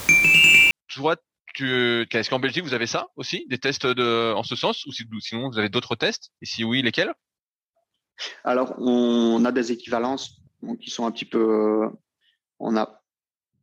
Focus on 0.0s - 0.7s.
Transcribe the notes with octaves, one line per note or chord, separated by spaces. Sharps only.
D7
E7
F7
E7
D7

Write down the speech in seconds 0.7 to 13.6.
toi, tu, est-ce qu'en Belgique vous avez ça aussi, des tests de, en ce sens, ou sinon vous avez d'autres tests? Et si oui, lesquels? Alors, on a des équivalences qui sont un petit peu. On a,